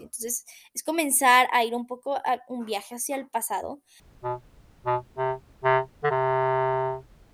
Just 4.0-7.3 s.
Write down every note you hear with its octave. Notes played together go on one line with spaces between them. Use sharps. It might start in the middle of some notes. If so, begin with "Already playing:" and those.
B2
B2
C3
C3
D3
C3